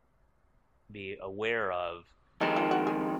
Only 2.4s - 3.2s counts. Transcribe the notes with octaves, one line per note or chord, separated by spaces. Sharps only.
F2 D#3 G#3 C4 D#4
F4
F#4
G#4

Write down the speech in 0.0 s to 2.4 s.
be aware of